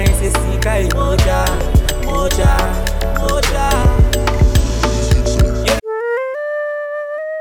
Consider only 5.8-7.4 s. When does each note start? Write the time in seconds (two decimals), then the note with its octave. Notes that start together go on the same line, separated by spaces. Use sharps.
5.84 A4
6.01 A#4
6.17 C5
6.35 D5
7.18 D#5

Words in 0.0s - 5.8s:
it's a sika, moja, moja, moja. Yeah,